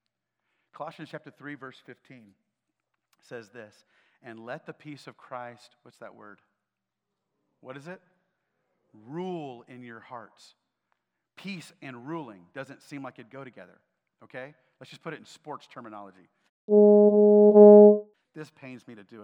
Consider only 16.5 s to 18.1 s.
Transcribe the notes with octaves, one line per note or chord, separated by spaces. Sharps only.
G#3
G#3
G#3